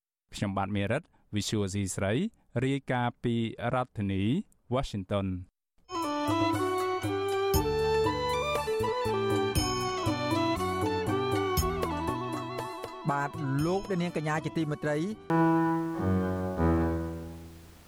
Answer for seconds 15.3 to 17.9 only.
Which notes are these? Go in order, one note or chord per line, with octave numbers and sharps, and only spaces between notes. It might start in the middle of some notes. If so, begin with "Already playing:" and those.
Already playing: E3
F#2
E2